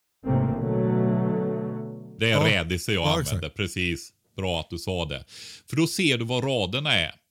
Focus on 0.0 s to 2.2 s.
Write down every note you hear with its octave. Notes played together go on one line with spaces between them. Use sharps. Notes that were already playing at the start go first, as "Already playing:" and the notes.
A1 G#2 C3 A3 A#3 C4
B2 D3 F#3 A3